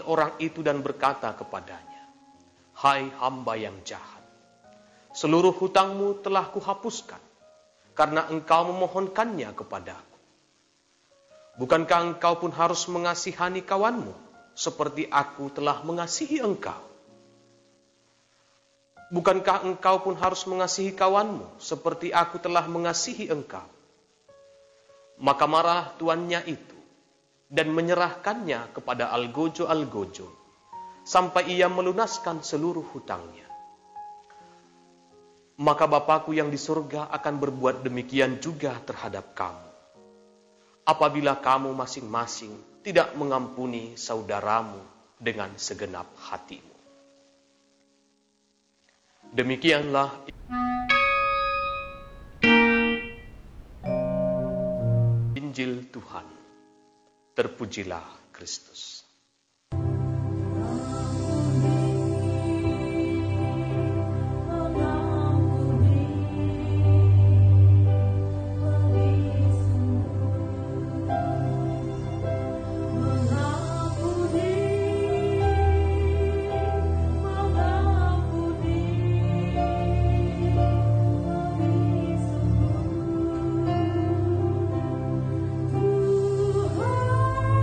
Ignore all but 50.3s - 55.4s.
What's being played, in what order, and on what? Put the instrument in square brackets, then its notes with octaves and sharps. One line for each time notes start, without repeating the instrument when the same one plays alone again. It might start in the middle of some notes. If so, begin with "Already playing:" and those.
[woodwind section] B3
[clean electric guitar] C#5 [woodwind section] D#6
[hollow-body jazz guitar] A#3 [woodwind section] C#4 D#4 [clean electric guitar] G4
[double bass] C3 [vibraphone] F#3 D5 D#5
[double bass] A#2